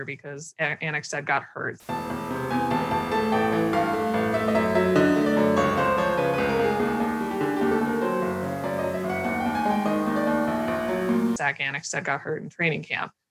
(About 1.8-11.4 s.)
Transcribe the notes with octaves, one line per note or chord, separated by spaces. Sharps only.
E1 A5
E1
C3
E2 G#5
E1 A5
E1 A5
A3 A5
A1 G5
E3
G2 F5
A3
A1
A3 E5
D#5
F#2 E5
F#3 E5
D3 D#5
A3
D5
F#2
C#2 C#5
C#2 C5
F3 C#5
C#3 B4
C#2 B4
A#4
C#2
G#4
D#2 G#4
D#2
G3
G4
D3 G#4
D#2 G4
A4
D#2
A#4
F#3 C5
F#1
C#3
F#2 D5
D#5
F#3
E5
F#1
F#5
D#2 F#5
G5
D#2
G#5
G#3 G5
D#3 D#5
D#2
D5
D#2
A#1
A#1
F#3
A#2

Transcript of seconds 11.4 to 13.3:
Zach Annexstad got hurt in training camp.